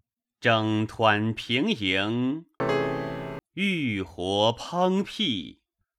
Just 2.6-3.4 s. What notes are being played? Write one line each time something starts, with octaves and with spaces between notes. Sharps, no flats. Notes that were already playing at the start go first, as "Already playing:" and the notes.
Already playing: C3 E3 A3 C#4 A4
G#4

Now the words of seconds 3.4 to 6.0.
浴火烹辟。